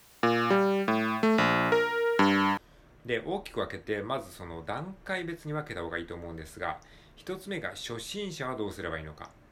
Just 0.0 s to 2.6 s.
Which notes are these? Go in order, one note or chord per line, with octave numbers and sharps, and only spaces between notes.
A#2
G3
A2
A3
A#1
A#4
G2